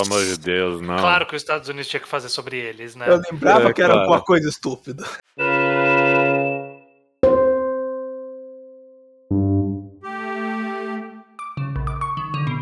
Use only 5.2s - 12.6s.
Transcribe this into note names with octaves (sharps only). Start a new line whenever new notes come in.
C#3 F4 A#4 B4 E7
C5
G2
A3 G4
D6
C#3
A#1
D6
C#6
D#3
D3
B2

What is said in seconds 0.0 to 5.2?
amor de Deus, não. Claro que os Estados Unidos tinha que fazer sobre eles, né? Eu lembrava É, que era claro. uma coisa estúpida.